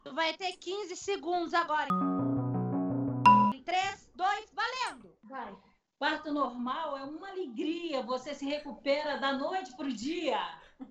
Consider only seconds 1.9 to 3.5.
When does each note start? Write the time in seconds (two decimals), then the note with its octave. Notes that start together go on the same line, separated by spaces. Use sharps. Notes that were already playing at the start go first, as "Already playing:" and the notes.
Already playing: F#3 D#6
2.01 C#4
2.19 B2
2.37 B2
2.54 F#3
2.72 C#4
2.90 B2
3.08 B2
3.26 G#3 B5